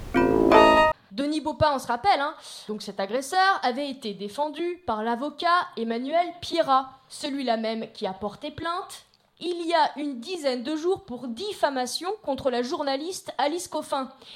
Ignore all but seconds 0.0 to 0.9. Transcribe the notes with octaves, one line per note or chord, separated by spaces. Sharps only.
A1 C4 F4 B5
E3 A4 D#5 A#5 B5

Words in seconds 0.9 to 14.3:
Denis Baupin, on se rappelle, hein, donc cet agresseur avait été défendu par l'avocat Emmanuel Pierrat, celui-là même qui a porté plainte il y a une dizaine de jours pour diffamation contre la journaliste Alice Coffin,